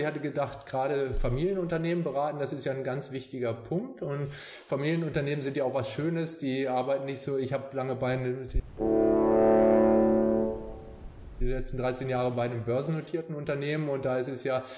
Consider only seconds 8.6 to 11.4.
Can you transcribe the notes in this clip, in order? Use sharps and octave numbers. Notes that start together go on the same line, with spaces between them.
D2 A2